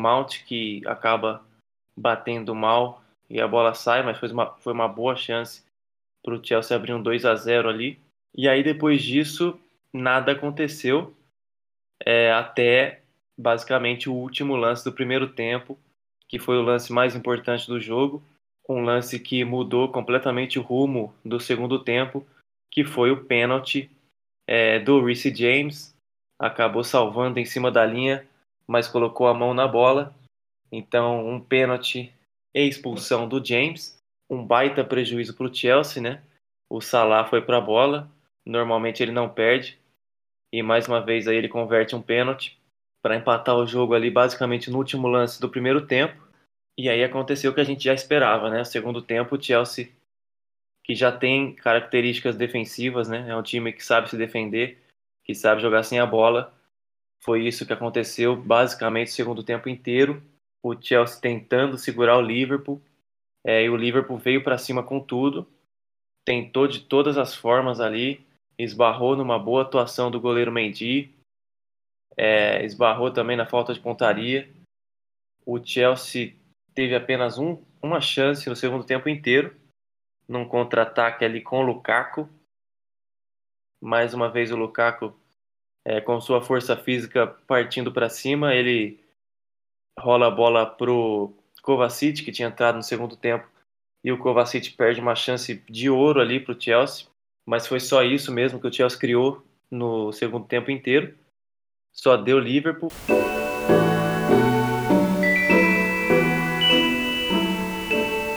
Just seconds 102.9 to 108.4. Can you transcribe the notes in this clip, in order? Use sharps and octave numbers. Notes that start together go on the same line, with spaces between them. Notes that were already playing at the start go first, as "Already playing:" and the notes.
A3 D4 F#4 B4 E7
A2 E3 D4 F#4
B2 A3 F#4 A4
D3 F#3 D4
B6
D7
F#3 A3 E4 B4 E7
E3 B3 F#4 B4
F#7
D3 B3 E4 B4 E7
F#3 A3 E4 A4
A3 D4 A4 E7